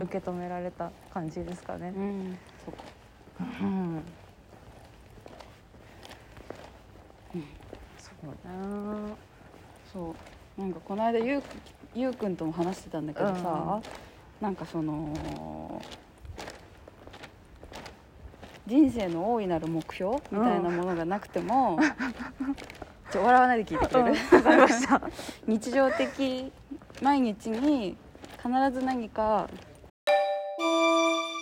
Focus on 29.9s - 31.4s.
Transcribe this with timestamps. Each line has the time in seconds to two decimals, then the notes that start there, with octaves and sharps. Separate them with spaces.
30.07 D5 G5
30.60 E4 D6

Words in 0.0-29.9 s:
受け止められた感じですかね。う。ん。そうんそう。そうなんかこの間ゆうゆうくんとも話してたんだけどさ、なんかその人生の大いなる目標みたいなものがなくても、ちょ笑わないで聞いてくれる、うんわかりました。日常的毎日に必ず何か